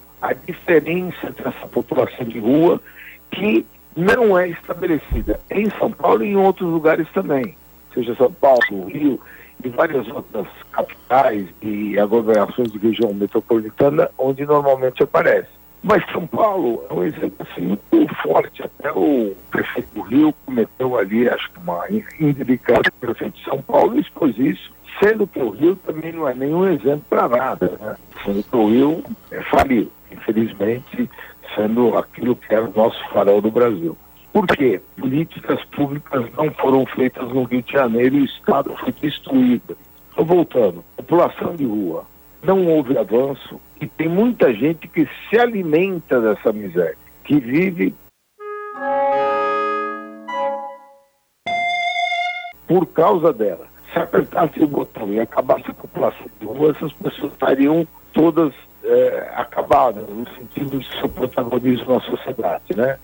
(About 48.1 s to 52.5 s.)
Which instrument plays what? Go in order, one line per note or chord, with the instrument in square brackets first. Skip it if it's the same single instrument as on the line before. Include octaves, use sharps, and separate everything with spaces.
[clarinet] G#4
[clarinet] C4 [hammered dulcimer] G#4 C#5
[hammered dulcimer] A3 D#4 [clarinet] G#4
[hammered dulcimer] C#4 [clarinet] B5
[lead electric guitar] F5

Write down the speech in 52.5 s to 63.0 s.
por causa dela. Se apertasse o botão e acabasse a população de rua, essas pessoas estariam todas é, acabadas, no sentido de seu protagonismo na sociedade, né?